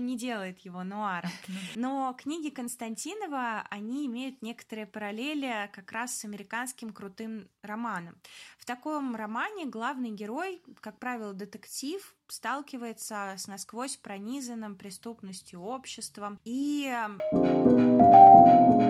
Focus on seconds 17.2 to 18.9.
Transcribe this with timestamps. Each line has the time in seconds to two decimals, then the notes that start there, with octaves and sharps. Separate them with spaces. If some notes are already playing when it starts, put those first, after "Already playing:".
Already playing: D#5
17.32 D3 F3 C4 G4
17.65 B2 B3 D#4 G4 B4
17.99 B2 G3 D4 F5
18.14 G5
18.27 F5
18.33 C3 F3 B3 D#4
18.68 B2 G#3 D4